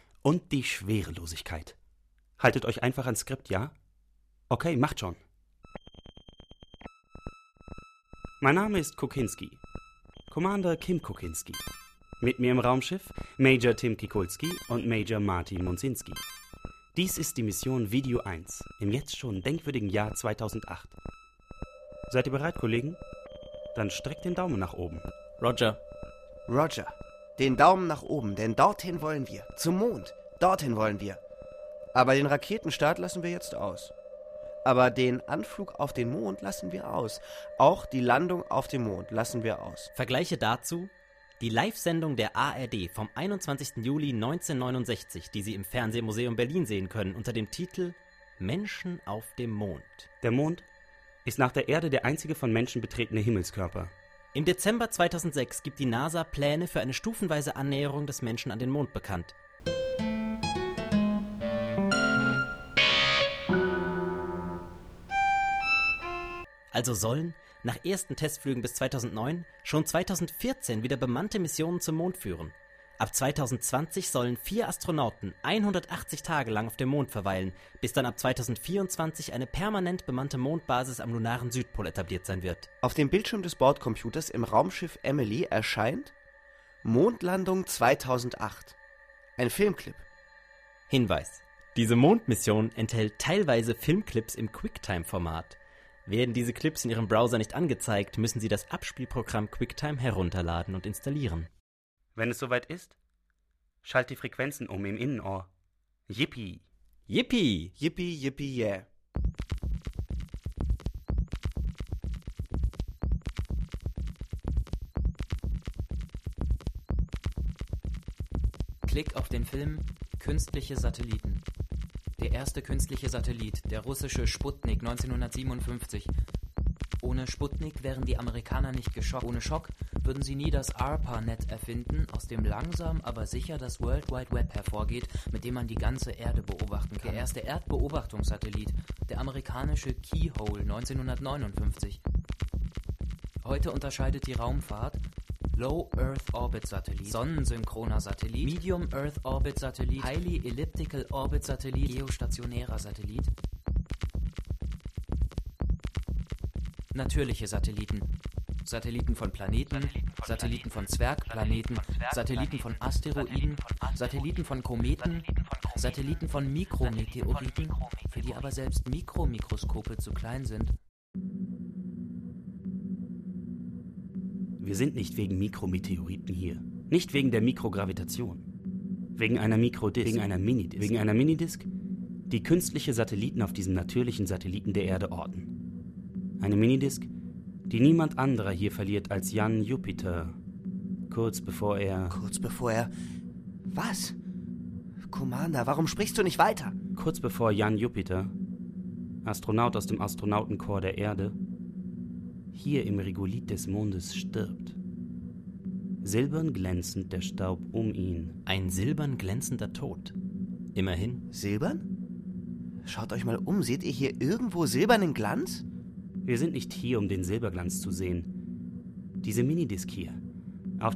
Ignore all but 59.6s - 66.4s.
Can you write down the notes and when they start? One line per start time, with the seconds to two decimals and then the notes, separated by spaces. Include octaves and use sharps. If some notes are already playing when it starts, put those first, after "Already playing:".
59.66 C5
59.99 A3
60.43 G#5
60.55 F#4
60.77 A3
60.92 G#3
61.41 A2 A3 D5
61.78 G3
61.91 D2 A3 C4 E5 F#5 F6
62.17 C2 G#4
62.78 C#5 D#5
63.49 F2 F#3 F#4 F#6
65.10 G5
65.62 E6
66.01 F4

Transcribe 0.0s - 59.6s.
und die Schwerelosigkeit. Haltet euch einfach ans Skript, ja? Okay, macht schon. Mein Name ist Kukinski. Commander Kim Kukinski. Mit mir im Raumschiff Major Tim Kikulski und Major Martin Monsinski. Dies ist die Mission Video 1 im jetzt schon denkwürdigen Jahr 2008. Seid ihr bereit, Kollegen? Dann streckt den Daumen nach oben. Roger. Roger. Den Daumen nach oben, denn dorthin wollen wir. Zum Mond. Dorthin wollen wir. Aber den Raketenstart lassen wir jetzt aus. Aber den Anflug auf den Mond lassen wir aus. Auch die Landung auf dem Mond lassen wir aus. Vergleiche dazu die Live-Sendung der ARD vom 21. Juli 1969, die Sie im Fernsehmuseum Berlin sehen können, unter dem Titel Menschen auf dem Mond. Der Mond ist nach der Erde der einzige von Menschen betretene Himmelskörper. Im Dezember 2006 gibt die NASA Pläne für eine stufenweise Annäherung des Menschen an den Mond bekannt.